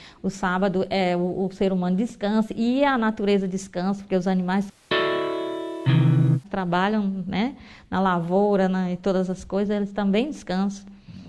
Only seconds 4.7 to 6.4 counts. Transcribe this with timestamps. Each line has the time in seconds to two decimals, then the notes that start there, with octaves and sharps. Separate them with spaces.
4.91 E4 F#4 A4 D5 D#5
5.86 C3 D#3 E3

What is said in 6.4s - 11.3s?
que trabalham, né, na lavoura, na, e todas as coisas, eles também descansam.